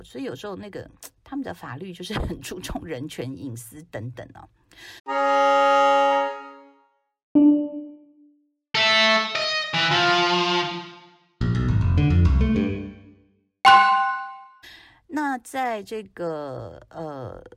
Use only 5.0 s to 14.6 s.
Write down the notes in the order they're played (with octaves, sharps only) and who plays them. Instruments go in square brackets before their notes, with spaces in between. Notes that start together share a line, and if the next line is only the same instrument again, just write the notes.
[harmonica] C#4 G#4 A#5
[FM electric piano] D4
[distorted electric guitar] A4 E5
D#5
E3
F3
[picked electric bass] A#1
B1
G#1
F1
D3
F2
C2
A3
G2
[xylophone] G5 C6 F#6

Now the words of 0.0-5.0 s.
所以有时候那个他们的法律就是很注重人权、隐私等等哦。